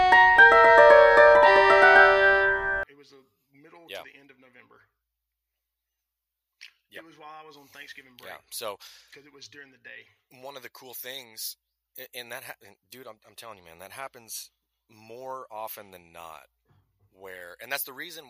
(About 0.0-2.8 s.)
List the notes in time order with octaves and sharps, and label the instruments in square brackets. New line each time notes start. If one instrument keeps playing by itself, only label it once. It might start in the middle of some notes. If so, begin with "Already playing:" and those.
Already playing: [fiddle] F#4
[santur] A#5
[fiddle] A#4 [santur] G5
[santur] E5
E5
D5
C#5
D5
B5
[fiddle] G4 [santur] A#5
[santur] D5
E5
F#5
G5